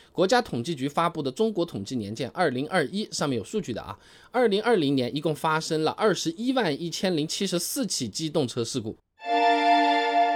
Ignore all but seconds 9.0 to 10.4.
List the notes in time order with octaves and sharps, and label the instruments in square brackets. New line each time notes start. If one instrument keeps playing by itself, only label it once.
[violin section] D4 A#4 F5 A5 A6